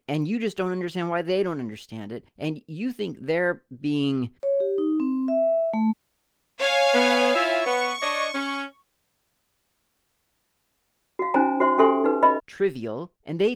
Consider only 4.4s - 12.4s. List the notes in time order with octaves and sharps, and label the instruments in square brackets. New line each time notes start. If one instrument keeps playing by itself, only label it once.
[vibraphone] C#5
G4
D#4
C4
E5
A3
[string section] C#5 F5 G#5
[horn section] B3
E4 F4 E5
[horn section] B3 [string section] C#6
[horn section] D4 C#5 D#5
C#4
[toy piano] F#4 F5
C#4 D#4 E4 C5 G#5 A#5
F#4 C5 E5 C6
C#4 G4 A4 E5 G#5 C6
D#4 B4
B4 D#5 E5 B5